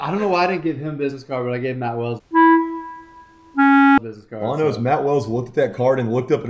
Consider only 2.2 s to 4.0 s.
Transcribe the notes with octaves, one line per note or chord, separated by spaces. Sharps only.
E4
C#4